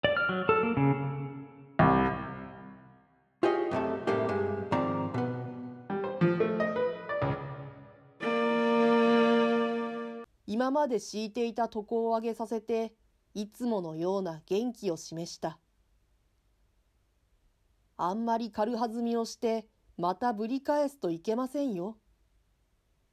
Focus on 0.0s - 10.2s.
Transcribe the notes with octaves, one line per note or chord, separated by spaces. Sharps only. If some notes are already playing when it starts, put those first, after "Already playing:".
D5
F6
F#3
A4
A#3
C#3
C2
F4 G4 G#4 C#5 D#5
F#2 C3 A3 A4
A2 C3 G3 A3 A#3 G4
G2 G#3
G#2 D#3 F3 C4 D5 A#5
B2 B3
G3
C5
F3
A3
D#5
B4
D5
C#2
A#3 D5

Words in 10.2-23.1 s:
今まで敷いていた床を上げさせて、いつものような元気を示した。あんまり軽はずみをして、またぶり返すといけませんよ。